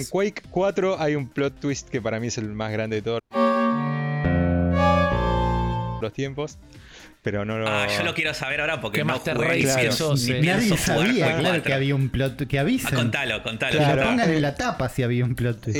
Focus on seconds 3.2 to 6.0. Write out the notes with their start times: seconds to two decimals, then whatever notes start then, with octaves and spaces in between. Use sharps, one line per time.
3.33 A#3 G4 C#5
3.73 D3
4.24 F2
4.74 C#5 D5 G#5
5.12 A#1 C5 A5